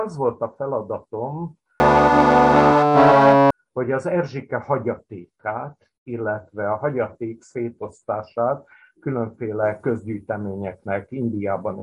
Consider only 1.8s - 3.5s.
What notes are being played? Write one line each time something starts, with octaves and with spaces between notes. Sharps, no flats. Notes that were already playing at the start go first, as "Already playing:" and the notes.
Already playing: D2 B3 D4
D2
D3
C#3 A3 C#4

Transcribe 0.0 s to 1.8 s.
az volt a feladatom,